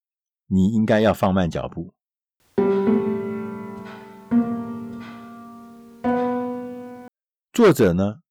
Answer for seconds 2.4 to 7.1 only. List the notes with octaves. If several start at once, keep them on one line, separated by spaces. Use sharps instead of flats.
G3
A3
A#3
B3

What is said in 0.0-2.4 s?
你应该要放慢脚步。